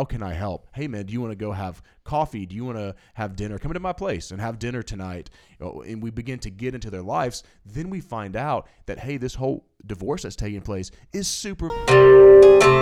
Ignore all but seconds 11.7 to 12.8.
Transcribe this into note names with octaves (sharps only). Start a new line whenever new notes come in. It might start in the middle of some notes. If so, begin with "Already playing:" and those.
Already playing: A#4
C3 E3 G3
G#4
C3 E3 A3 A4